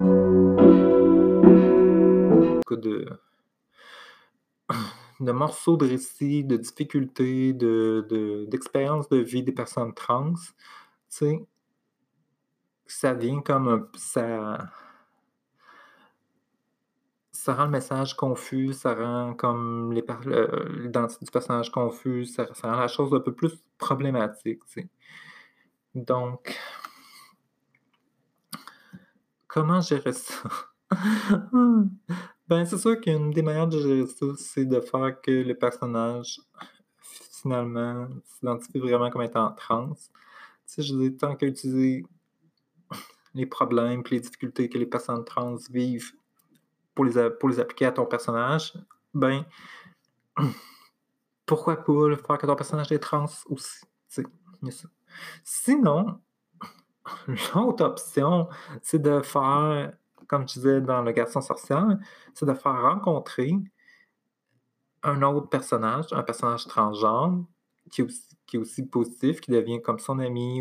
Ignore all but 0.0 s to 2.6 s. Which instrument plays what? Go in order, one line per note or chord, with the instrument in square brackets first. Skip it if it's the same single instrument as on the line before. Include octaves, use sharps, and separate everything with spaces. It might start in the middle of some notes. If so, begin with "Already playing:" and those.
Already playing: [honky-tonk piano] F#2 F#3 C#4 F#4 B4
F#3 C#4 E4 B4
F#3 B3 E4
E3 B3 E4 A4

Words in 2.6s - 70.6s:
de, de, morceaux de récits, de difficultés, de, d'expériences de, vie des personnes trans, tu sais, ça vient comme ça ça rend le message confus, ça rend comme l'identité du personnage confus, ça, rend la chose un peu plus problématique. Donc, comment gérer ça? ben, c'est sûr qu'une des manières de gérer ça, c'est de faire que le personnage, finalement, s'identifie vraiment comme étant trans. Je dis, tant qu'à utiliser les problèmes et les difficultés que les personnes trans vivent pour les, pour les appliquer à ton personnage, ben, pourquoi pas faire que ton personnage est trans aussi? Sinon, l'autre option, c'est de faire, comme je disais dans Le Garçon Sorcière, c'est de faire rencontrer un autre personnage, un personnage transgenre, qui est, aussi, positif, qui devient comme son ami